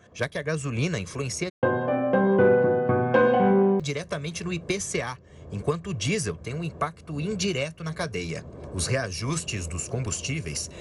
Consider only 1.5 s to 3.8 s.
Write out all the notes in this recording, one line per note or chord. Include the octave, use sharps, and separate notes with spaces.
B2 C5
C4 D5
G3 C5
B2 B4
B2
B2
B3 C5
F#5
G3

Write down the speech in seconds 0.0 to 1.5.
já que a gasolina influencia